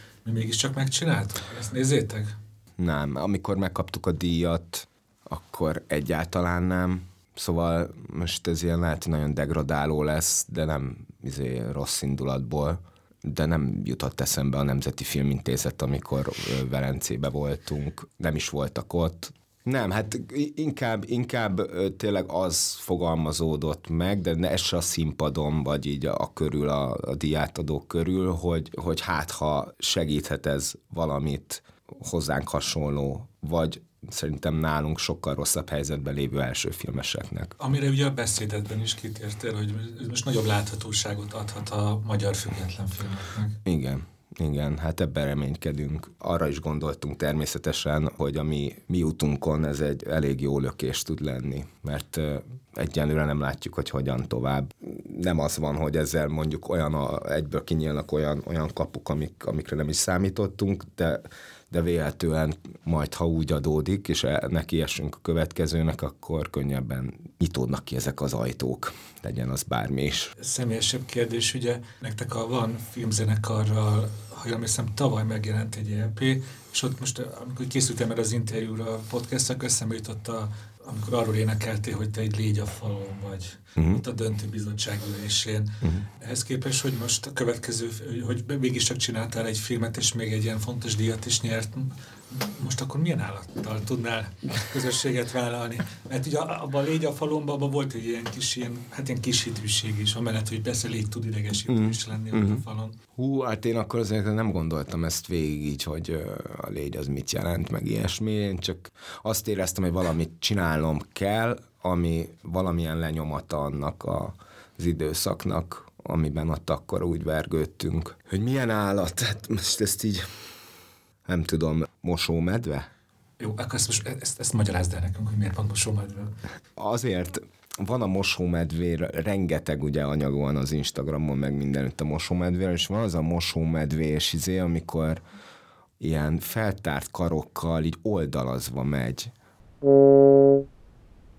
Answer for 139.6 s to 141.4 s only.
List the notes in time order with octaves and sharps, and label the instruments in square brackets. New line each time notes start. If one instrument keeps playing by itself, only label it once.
[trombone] C#3